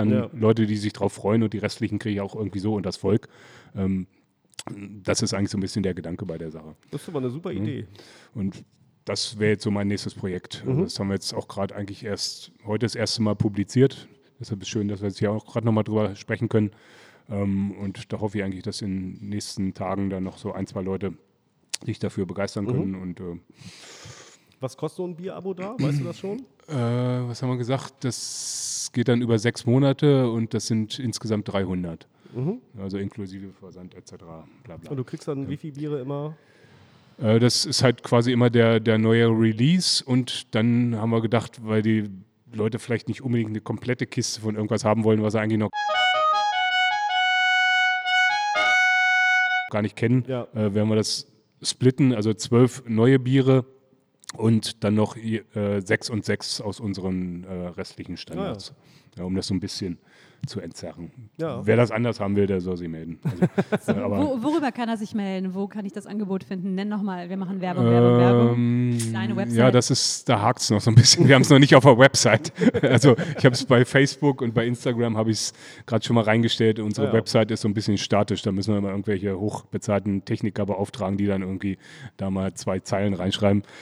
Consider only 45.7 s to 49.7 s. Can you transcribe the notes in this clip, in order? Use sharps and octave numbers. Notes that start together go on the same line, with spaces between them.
G#5
D#5
F#5
D#5
G#5
F#5
F#5
G#5
F#5
F#5
G#5
D#5 F#5
F#5